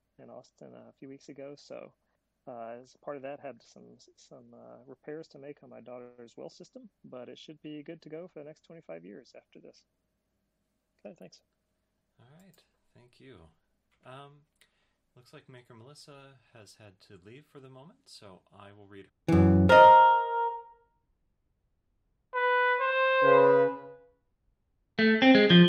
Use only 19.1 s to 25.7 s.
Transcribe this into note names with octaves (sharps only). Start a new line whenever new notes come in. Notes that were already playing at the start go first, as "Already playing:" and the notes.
F#2 E3
A#4 C5 D#5
B4
C5
C#3 B4
A3
C4
G#3
F3